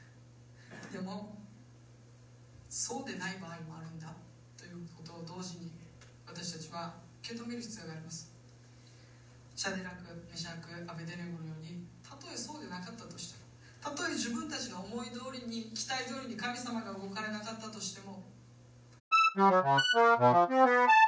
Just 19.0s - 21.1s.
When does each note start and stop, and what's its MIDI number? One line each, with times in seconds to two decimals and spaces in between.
19.12 19.27 88
19.37 19.49 55
19.49 19.60 54
19.63 19.77 49
19.78 19.93 90
19.95 20.14 58
20.19 20.32 47
20.32 20.44 53
20.49 20.64 60
20.65 20.85 59
20.88 21.04 81